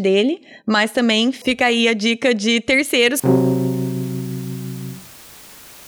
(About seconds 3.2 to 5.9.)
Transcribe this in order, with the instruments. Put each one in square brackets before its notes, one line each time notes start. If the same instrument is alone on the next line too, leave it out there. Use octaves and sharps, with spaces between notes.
[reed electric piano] C3 F#3